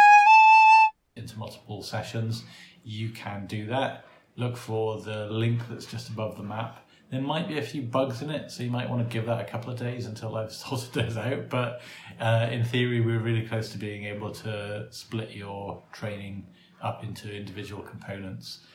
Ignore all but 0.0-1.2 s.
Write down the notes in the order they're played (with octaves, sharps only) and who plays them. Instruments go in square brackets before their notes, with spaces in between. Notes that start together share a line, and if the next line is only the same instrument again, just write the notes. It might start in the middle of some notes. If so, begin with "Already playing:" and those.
Already playing: [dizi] G#5
A5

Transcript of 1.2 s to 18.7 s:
into multiple sessions, you can do that. Look for the link that's just above the map. There might be a few bugs in it, so you might want to give that a couple of days until I've sorted those out. But uh, in theory, we're really close to being able to split your training up into individual components.